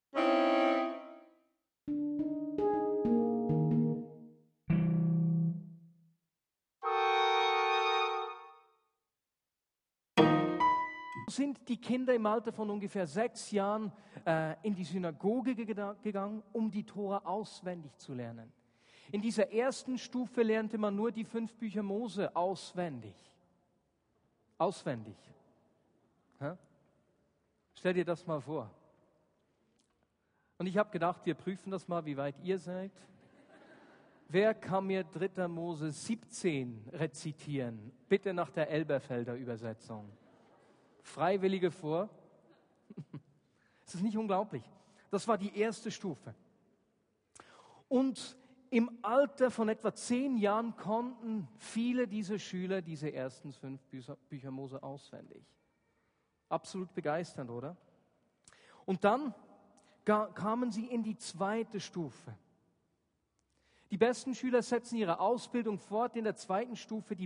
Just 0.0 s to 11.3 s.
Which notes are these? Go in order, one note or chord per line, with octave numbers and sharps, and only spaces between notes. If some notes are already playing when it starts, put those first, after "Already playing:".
C4 C#4 D#4 E4
D4
D#4
G#4
D#4
A#3
D#3
A#3
E3 G3
F#4 A4 A#4 G5 C#6 D#6
D#3 F3 A#3 D#4
B5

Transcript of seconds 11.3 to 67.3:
sind die Kinder im Alter von ungefähr sechs Jahren äh, in die Synagoge gegangen, um die Tora auswendig zu lernen. In dieser ersten Stufe lernte man nur die fünf Bücher Mose auswendig. Auswendig. Ha? Stell dir das mal vor. Und ich habe gedacht, wir prüfen das mal, wie weit ihr seid. Wer kann mir 3. Mose 17 rezitieren? Bitte nach der Elberfelder Übersetzung. Freiwillige vor. Es ist nicht unglaublich. Das war die erste Stufe. Und im Alter von etwa zehn Jahren konnten viele dieser Schüler diese ersten fünf Bücher, Bücher Mose auswendig. Absolut begeisternd, oder? Und dann kamen sie in die zweite Stufe. Die besten Schüler setzen ihre Ausbildung fort in der zweiten Stufe, die